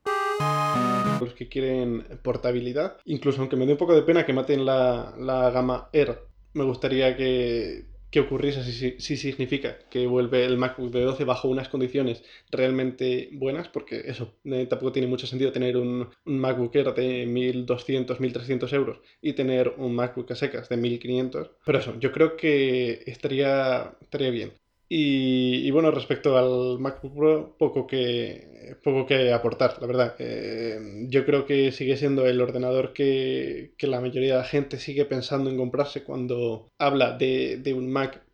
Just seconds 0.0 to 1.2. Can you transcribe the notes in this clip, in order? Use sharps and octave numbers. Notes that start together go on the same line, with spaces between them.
G4 G#4
D3 D#5 G#5 C6
B2 G3 B3
C#3 E3 G#3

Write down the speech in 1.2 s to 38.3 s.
los que quieren portabilidad. Incluso aunque me dé un poco de pena que maten la, gama Air, me gustaría que, ocurriese si, si, significa que vuelve el MacBook de 12 bajo unas condiciones realmente buenas, porque eso, eh, tampoco tiene mucho sentido tener un, un, MacBook Air de 1200, 1300 euros y tener un MacBook a secas de 1500. Pero eso, yo creo que estaría, estaría bien. Y, bueno, respecto al MacBook Pro, poco que, poco que aportar, la verdad. Eh, yo creo que sigue siendo el ordenador que, la mayoría de la gente sigue pensando en comprarse cuando habla de, un Mac